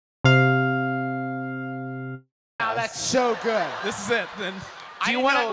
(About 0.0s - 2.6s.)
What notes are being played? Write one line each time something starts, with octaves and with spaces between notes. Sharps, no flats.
C3 F5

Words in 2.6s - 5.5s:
Now that's so good. This is it. Then Do you want to?